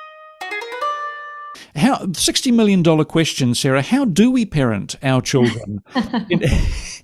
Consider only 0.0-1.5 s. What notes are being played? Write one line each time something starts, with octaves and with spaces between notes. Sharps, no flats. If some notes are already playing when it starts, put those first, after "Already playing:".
Already playing: D#5
F#4
G#4
A#4
B4
D5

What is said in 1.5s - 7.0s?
How sixty million dollar question, Sarah? How do we parent our children in,